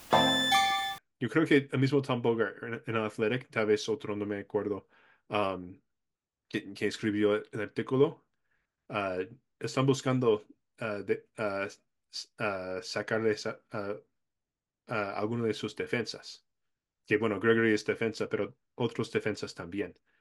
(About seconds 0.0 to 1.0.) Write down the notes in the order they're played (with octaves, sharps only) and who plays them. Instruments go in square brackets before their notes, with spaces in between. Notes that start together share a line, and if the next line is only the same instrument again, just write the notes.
[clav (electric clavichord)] D#2 A2 [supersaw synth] C4 [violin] A6
[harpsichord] G5 [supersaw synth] D6 C7 C#7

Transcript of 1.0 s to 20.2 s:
yo creo que el mismo Tom Bogart en, en Athletic, tal vez otro, no me acuerdo, um, que, que, escribió el artículo, uh, están buscando de, sacarles a, alguno de sus defensas. Que bueno, Gregory es defensa, pero otros defensas también.